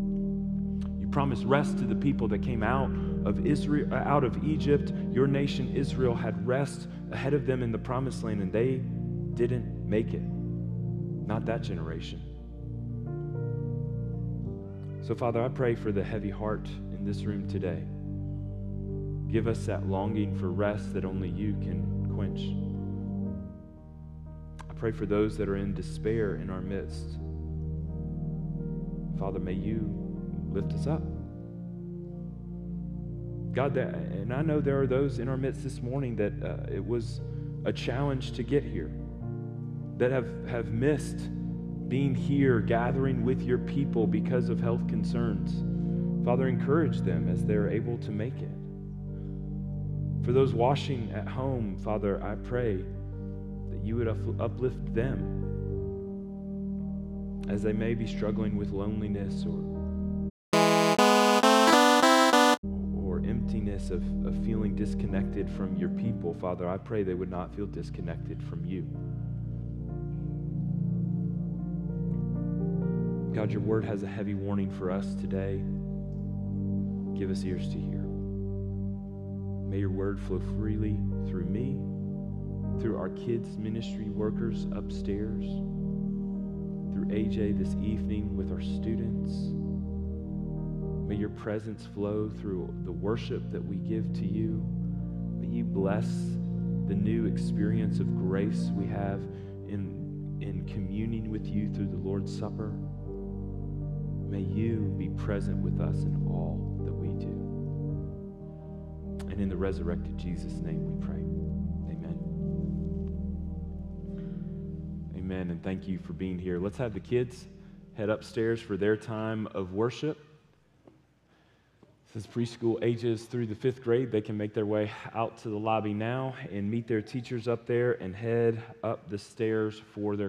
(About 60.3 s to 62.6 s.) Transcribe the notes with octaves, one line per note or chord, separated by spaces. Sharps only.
E3 G#3
G#3 B3
A3 C4
E4
B3 D4
C4 E4
B3 D4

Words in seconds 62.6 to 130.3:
emptiness of, of feeling disconnected from your people, Father, I pray they would not feel disconnected from you. God, your word has a heavy warning for us today. Give us ears to hear. May your word flow freely through me, through our kids' ministry workers upstairs, through AJ this evening with our students May your presence flow through the worship that we give to you. May you bless the new experience of grace we have in, in communing with you through the Lord's Supper. May you be present with us in all that we do. And in the resurrected Jesus' name we pray. Amen. Amen. And thank you for being here. Let's have the kids head upstairs for their time of worship. Since preschool ages through the fifth grade, they can make their way out to the lobby now and meet their teachers up there and head up the stairs for their